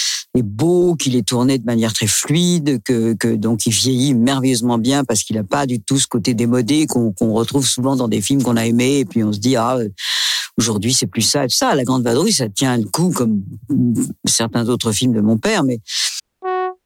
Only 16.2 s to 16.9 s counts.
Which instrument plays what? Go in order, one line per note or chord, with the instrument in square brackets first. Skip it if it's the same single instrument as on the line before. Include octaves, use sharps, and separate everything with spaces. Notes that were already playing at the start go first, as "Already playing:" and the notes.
[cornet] F#4